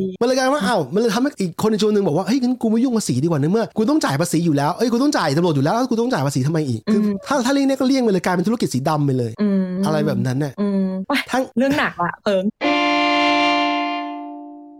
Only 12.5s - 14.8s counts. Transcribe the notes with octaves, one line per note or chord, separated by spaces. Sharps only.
D4 F4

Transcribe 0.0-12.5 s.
มันเลยกลายว่าอ้าวมันเลยทำให้อีกคนในชนหนึ่งบอกว่าเฮ้ยงั้นกูไม่ยุ่งภาษีดีกว่าในเมื่อกูต้องจ่ายภาษีอยู่แล้วเอ้ยกูต้องจ่ายตำรวจอยู่แล้วแล้วกูต้องจ่ายภาษีทำไมอีกคือถ้าถ้าเลี่ยงเนี่ยก็เลี่ยงไปเลยกลายเป็นธุรกิจสีดำไปเลยอืมอะไรแบบนั้นเนี่ยอืมไปทั้งเรื่องหนักละเพิง